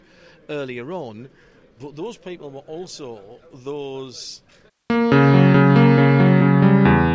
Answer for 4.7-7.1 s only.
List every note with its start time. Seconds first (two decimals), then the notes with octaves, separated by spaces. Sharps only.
4.90 A#3
5.12 C#3
5.34 F#3
5.54 C#3
5.76 A#3
5.98 C#3
6.20 F#3
6.41 C#3
6.62 G3
6.85 E2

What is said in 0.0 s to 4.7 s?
earlier on. But those people were also those